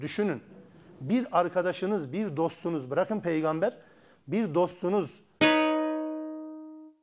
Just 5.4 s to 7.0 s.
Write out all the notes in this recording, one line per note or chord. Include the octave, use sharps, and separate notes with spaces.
D#4 B4 C#5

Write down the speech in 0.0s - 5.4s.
Düşünün. Bir arkadaşınız, bir dostunuz, bırakın peygamber, bir dostunuz,